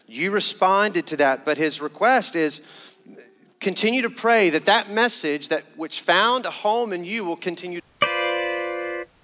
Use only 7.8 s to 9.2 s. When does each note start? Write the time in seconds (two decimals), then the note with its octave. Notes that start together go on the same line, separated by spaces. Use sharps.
8.02 F4 B4 C5 D5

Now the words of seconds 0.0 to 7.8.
you responded to that. But his request is continue to pray that that message that which found a home in you will continue